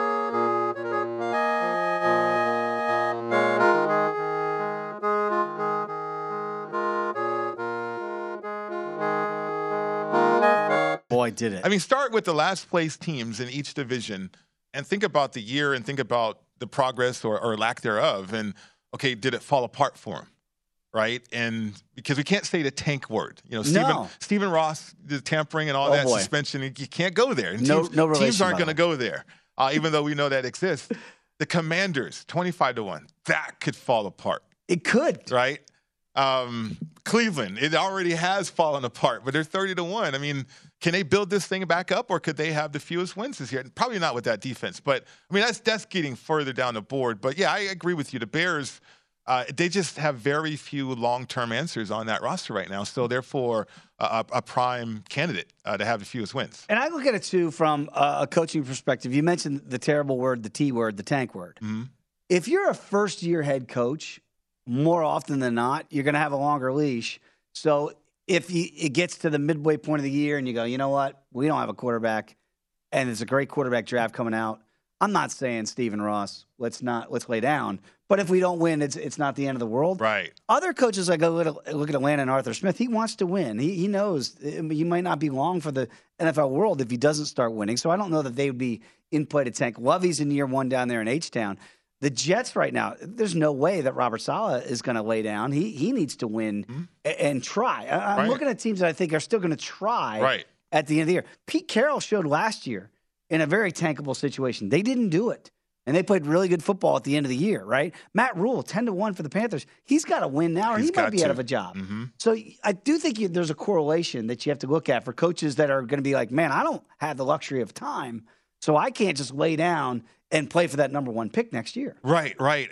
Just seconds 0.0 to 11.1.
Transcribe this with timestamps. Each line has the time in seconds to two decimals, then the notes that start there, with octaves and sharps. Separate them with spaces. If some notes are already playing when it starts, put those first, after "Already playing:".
Already playing: A#3 G#4 C#5
0.32 A#2 G#4
0.75 A#2 C#5
0.84 A#4
0.91 G#4 C#5
1.18 A#3 F5
1.32 D#5 G#5
1.61 F3
2.04 A#2
2.45 A#3
2.88 A#2
3.31 G#3 C#5 F5
3.59 F4 A#4
3.74 D#3
3.89 G#4
4.17 D#3
4.59 G#3
5.02 G#3 G#4
5.31 F4
5.45 D#3
5.58 G#4
5.87 D#3 G#4
6.30 G#3
6.72 G#3 F4 A#4
7.15 A#2 G#4 C#5
7.57 A#2 F4 A#4
7.99 G#3
8.42 G#3 G#4
8.70 F4
8.85 D#3
9.00 G#4
9.28 D#3
9.70 G#3
10.12 A#3 F4 A#4
10.41 D#5 G#5
10.56 D#3
10.69 C#5 F5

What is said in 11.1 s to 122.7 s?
Boy, did it. I mean, start with the last place teams in each division and think about the year and think about the progress or, or lack thereof. And okay, did it fall apart for him? Right. And because we can't say the tank word, you know, Stephen, No. Stephen Ross, the tampering and all Oh, that boy. suspension, you can't go there. And No- teams, no teams aren't going to go there, uh, even though we know that exists. The Commanders, 25 to 1, that could fall apart It could. right? Um, Cleveland, it already has fallen apart, but they're 30 to 1. I mean, can they build this thing back up or could they have the fewest wins this year? Probably not with that defense, but I mean, that's that's getting further down the board. But yeah, I agree with you. The Bears, uh, they just have very few long term answers on that roster right now. So, therefore, a, a prime candidate uh, to have the fewest wins. And I look at it too from a a coaching perspective. You mentioned the terrible word, the T word, the tank word. If you're a first year head coach, more often than not, you're going to have a longer leash. So if you, it gets to the midway point of the year and you go, you know what, we don't have a quarterback, and there's a great quarterback draft coming out. I'm not saying Stephen Ross. Let's not let's lay down. But if we don't win, it's it's not the end of the world. Right. Other coaches like go look at, look at Atlanta and Arthur Smith. He wants to win. He he knows eh, he might not be long for the NFL world if he doesn't start winning. So I don't know that they would be in play to tank. Lovie's in year one down there in H Town. The Jets right now, there's no way that Robert Saleh is going to lay down. He he needs to win a- and try. I, I'm Mm-hmm. Right. looking at teams that I think are still going to try Right. at the end of the year. Pete Carroll showed last year in a very tankable situation. They didn't do it. And they played really good football at the end of the year, right? Matt Rhule, 10 to 1 for the Panthers. He's got to win now, or He's he might be out of a job. Mm-hmm. So I do think you, there's a correlation that you have to look at for coaches that are going to be like, man, I don't have the luxury of time, so I can't just lay down and play for that number one pick next year. Right, right.